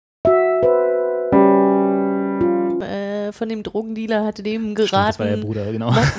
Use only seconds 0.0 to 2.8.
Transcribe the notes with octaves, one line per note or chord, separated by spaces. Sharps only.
F#4 E5
B4 C5
G3 C#4
F4